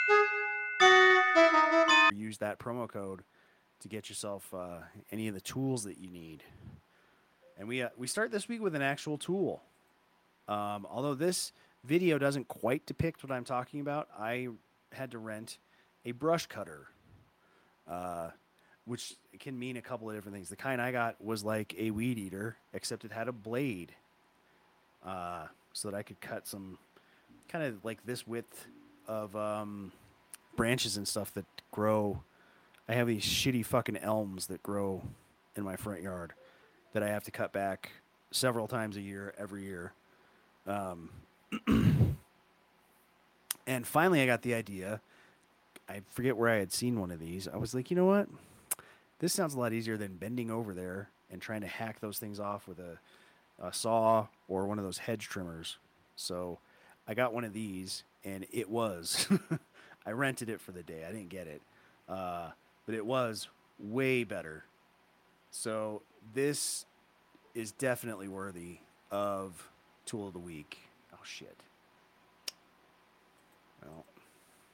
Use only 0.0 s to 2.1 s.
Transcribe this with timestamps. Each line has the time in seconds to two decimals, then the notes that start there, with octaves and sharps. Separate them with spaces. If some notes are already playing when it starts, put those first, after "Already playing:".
Already playing: F#6 C7 E7
0.08 G#4
0.80 F#4 D#6 A6 C#7
1.35 E4
1.52 D#4
1.70 E4
1.88 D#4 C6 D#6 A6 D#7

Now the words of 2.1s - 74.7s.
use that promo code to get yourself uh, any of the tools that you need. And we, uh, we start this week with an actual tool. Um, although this video doesn't quite depict what I'm talking about, I had to rent a brush cutter, uh, which can mean a couple of different things. The kind I got was like a weed eater, except it had a blade, uh, so that I could cut some kind of like this width of um, branches and stuff that grow. I have these shitty fucking elms that grow in my front yard that I have to cut back several times a year, every year. Um, and finally, I got the idea. I forget where I had seen one of these. I was like, you know what? This sounds a lot easier than bending over there and trying to hack those things off with a, a saw or one of those hedge trimmers. So I got one of these, and it was. I rented it for the day. I didn't get it, uh, but it was way better. So this is definitely worthy of tool of the week. Shit. Well,